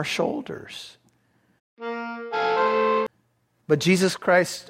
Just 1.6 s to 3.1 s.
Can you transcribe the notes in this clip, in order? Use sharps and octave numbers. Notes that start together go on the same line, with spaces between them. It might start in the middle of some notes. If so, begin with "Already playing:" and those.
A#3
A4 F5 G#5
A3 C5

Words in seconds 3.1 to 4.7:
But Jesus Christ,